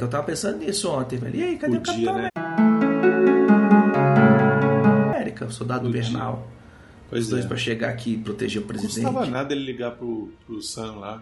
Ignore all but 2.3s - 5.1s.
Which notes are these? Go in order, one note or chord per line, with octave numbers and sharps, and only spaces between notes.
E3
A3
C#4
F#4
C#4
G#3
G#3
C#3
A2
A2
C#4
G#3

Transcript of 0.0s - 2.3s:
Eu tava pensando nisso ontem, velho. E aí, cadê o, Podia, Capitão né?